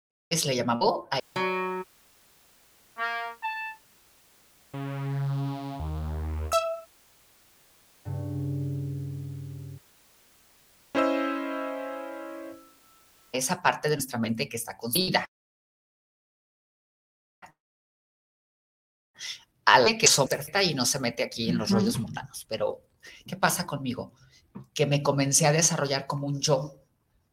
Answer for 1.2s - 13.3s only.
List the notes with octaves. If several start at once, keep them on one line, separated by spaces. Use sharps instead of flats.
F#3
A#3
A5
C#3
D#2
E5 E6
G2 C#3
C#4 E4 C5 D#5 E6